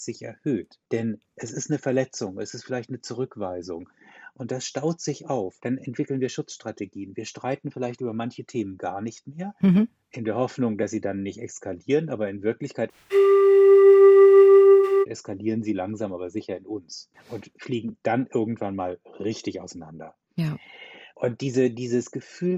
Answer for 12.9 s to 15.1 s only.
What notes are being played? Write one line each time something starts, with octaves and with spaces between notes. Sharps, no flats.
G4
G4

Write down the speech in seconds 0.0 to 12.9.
sich erhöht. Denn es ist eine Verletzung, es ist vielleicht eine Zurückweisung. Und das staut sich auf. Dann entwickeln wir Schutzstrategien. Wir streiten vielleicht über manche Themen gar nicht mehr, mhm. in der Hoffnung, dass sie dann nicht eskalieren, aber in Wirklichkeit